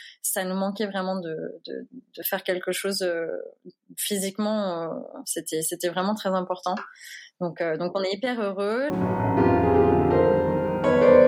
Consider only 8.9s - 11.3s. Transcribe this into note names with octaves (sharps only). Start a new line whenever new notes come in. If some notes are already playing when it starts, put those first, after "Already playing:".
Already playing: A2 D3 F#3 C#4
A1
A1
F2 F4 G4
F2
G#4
D3 F4 G4
D3
D#3 A#4 C5
G3
D#3
D#3
E2 B4 C#5
E2 C5 D5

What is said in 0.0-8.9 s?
ça nous manquait vraiment de, de, de faire quelque chose physiquement, c'était c'était vraiment très important. Donc donc on est hyper heureux.